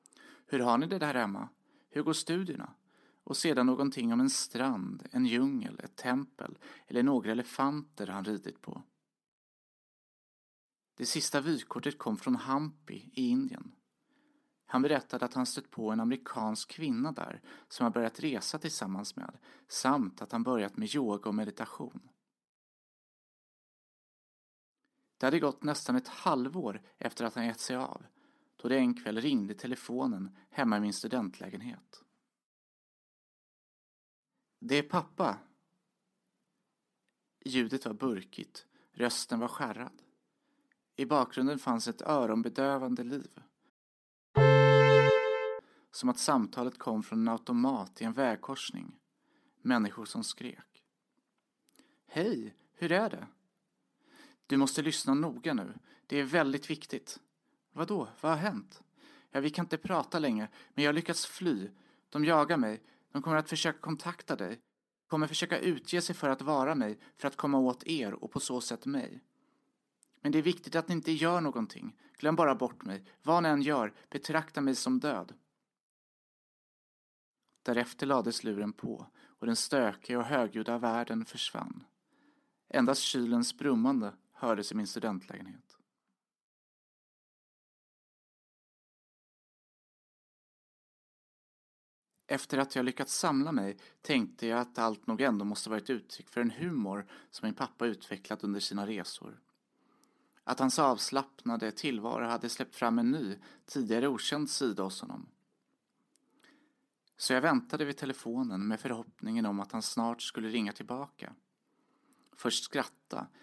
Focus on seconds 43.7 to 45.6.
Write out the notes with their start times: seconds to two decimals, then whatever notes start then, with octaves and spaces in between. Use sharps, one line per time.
44.37 C#3 A4 C5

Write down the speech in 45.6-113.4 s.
Som att samtalet kom från en automat i en vägkorsning. Människor som skrek. Hej, hur är det? Du måste lyssna noga nu. Det är väldigt viktigt. Vadå? Vad har hänt? Ja, vi kan inte prata längre, men jag har lyckats fly. De jagar mig. De kommer att försöka kontakta dig. kommer försöka utge sig för att vara mig för att komma åt er och på så sätt mig. Men det är viktigt att ni inte gör någonting. Glöm bara bort mig. Vad ni än gör, betrakta mig som död. Därefter lades luren på och den stökiga och högljudda världen försvann. Endast kylens brummande hördes i min studentlägenhet. Efter att jag lyckats samla mig tänkte jag att allt nog ändå måste vara ett uttryck för en humor som min pappa utvecklat under sina resor. Att hans avslappnade tillvaro hade släppt fram en ny, tidigare okänd sida hos honom. Så jag väntade vid telefonen med förhoppningen om att han snart skulle ringa tillbaka. Först skratta,